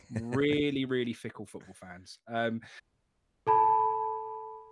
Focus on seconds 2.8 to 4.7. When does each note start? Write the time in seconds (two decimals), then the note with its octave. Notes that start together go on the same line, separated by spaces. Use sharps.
3.47 A4 A5 B5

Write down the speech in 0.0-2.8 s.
really, really fickle football fans. Um,